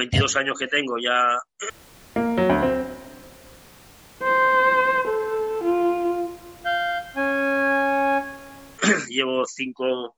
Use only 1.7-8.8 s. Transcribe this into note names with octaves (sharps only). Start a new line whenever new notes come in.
A#3
F#3
D2
C4
C5
A4
F4
F5 G6
C#4 G#5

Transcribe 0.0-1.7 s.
22 años que tengo, ya